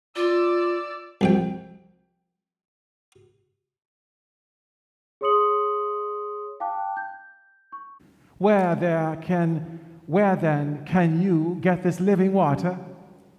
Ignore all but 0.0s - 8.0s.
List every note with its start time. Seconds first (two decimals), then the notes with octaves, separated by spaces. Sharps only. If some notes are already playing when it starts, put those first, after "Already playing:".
0.16 F4 D5 E6
1.21 C2 F2 G5
5.21 G#4 C#5 C6 D#6 C#7 F#7
6.60 F5 G5 A5 D6 F#6
6.97 G6
7.72 C#6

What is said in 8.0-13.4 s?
Where there can where then can you get this living water?